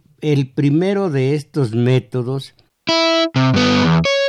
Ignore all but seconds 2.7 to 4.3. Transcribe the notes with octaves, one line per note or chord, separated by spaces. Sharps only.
E4
C3
G2 B3
E2
C#5